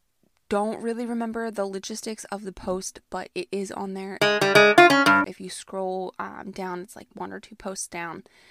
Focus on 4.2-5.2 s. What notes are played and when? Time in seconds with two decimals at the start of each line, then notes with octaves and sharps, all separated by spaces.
4.21 G#3
4.41 G3
4.55 G#3
4.78 F4
4.90 C#4
5.06 G2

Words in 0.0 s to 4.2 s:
don't really remember the logistics of the post, but it is on there.